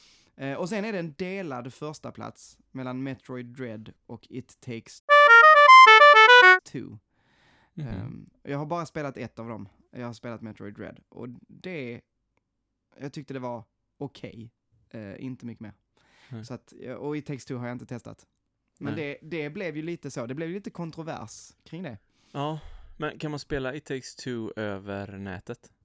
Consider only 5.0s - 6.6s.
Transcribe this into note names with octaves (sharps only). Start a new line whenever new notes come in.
D5
A#4
D#5
D5
C6
A4
D5
A4
B4
F#4